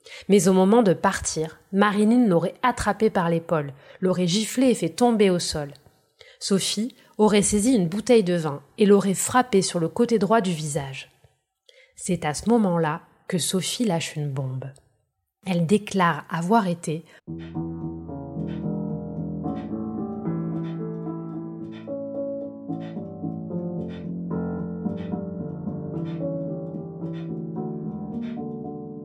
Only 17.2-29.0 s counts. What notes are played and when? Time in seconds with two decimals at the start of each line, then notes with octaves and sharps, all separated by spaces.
17.27 E2
17.54 E2
17.81 E2
18.08 C#3
18.36 E1
18.63 E1
18.90 E1
19.17 E1
19.44 A1
19.71 A2
19.98 G3
20.25 E3
20.52 E4
20.79 A3
21.06 E4
21.33 E4
21.60 A2
21.87 C#4
22.14 C#4
22.41 C#4
22.68 A1
22.96 G2
23.22 A1
23.50 F3
23.77 F1
24.04 F1
24.30 F1
24.58 F1
24.85 G2
25.12 G2
25.39 G1
25.67 G1
25.94 E3
26.20 C#4
26.47 G3
26.74 G3
27.01 E3
27.29 D2
27.56 D2
27.83 E1
28.10 A#3
28.37 D3
28.64 D3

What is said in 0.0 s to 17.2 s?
Mais au moment de partir, Marilyn l'aurait attrapé par l'épaule, l'aurait giflé et fait tomber au sol. Sophie aurait saisi une bouteille de vin et l'aurait frappé sur le côté droit du visage. C'est à ce moment-là que Sophie lâche une bombe. Elle déclare avoir été